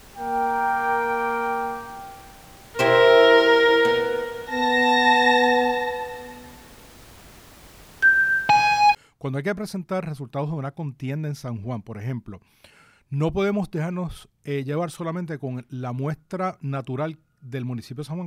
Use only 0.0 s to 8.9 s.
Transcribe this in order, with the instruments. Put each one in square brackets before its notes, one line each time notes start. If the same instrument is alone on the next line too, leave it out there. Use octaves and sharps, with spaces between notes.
[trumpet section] A#3 A#4 G5
[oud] E4 G4 C5 [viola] A#4
[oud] B3
[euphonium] B3 [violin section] A5 A#6
[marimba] G6
[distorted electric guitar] G#5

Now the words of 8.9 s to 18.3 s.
Cuando hay que presentar resultados de una contienda en San Juan, por ejemplo, no podemos dejarnos eh, llevar solamente con la muestra natural del municipio de San Juan,